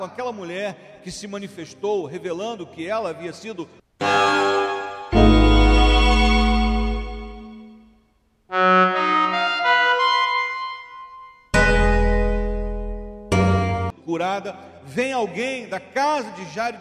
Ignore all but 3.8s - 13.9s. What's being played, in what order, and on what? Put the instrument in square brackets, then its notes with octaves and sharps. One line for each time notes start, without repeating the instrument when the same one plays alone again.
[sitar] G2 [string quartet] G#5
[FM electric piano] G#1 A3 G#4 [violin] B3 C#6 [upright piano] D#4 F4
[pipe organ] F#3
D#4
F5
B4
C6
[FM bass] E1 [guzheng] G#3 B4 D#5
[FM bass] F#2 [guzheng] A#3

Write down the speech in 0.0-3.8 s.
com aquela mulher que se manifestou, revelando que ela havia sido